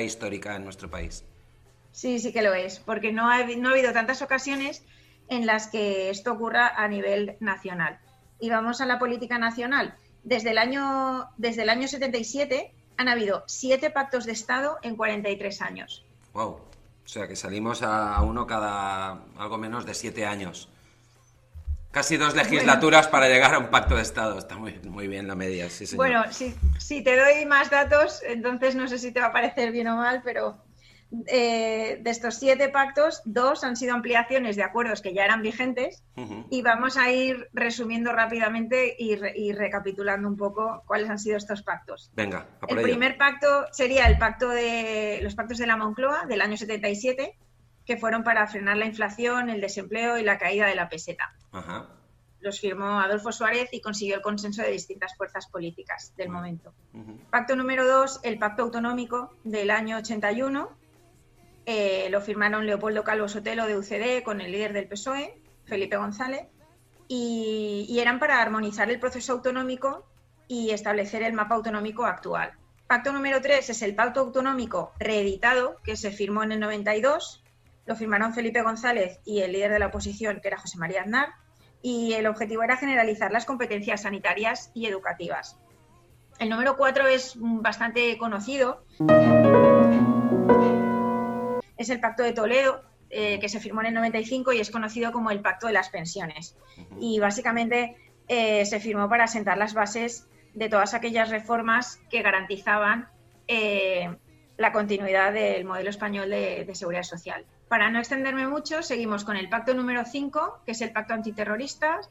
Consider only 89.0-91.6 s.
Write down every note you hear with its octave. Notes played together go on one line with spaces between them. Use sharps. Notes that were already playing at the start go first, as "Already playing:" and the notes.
Already playing: D#3
A#2 D#5
A#2 D#5
G#3 C#5
B4
A#2 C#5
A#3
B2
B2
F#3
A#3 B4